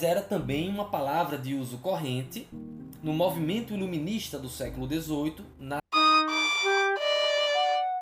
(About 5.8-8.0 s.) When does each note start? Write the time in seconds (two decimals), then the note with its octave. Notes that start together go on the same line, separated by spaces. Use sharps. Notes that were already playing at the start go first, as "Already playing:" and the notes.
5.94 D#4 D#6
6.30 D6
6.63 G4
6.98 D5 D#5
7.54 F#5